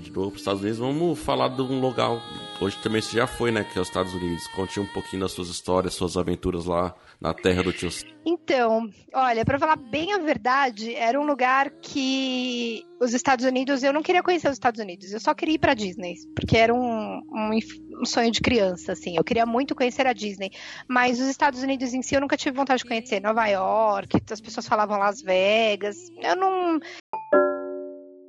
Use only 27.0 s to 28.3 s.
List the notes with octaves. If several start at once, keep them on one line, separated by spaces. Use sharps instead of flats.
A5
C#4 F#4 B4 D5